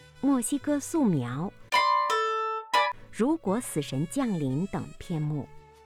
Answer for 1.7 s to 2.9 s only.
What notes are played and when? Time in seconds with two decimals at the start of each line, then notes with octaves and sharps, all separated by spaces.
1.72 D5 B5 C6
2.10 A4
2.74 D5 G#5 B5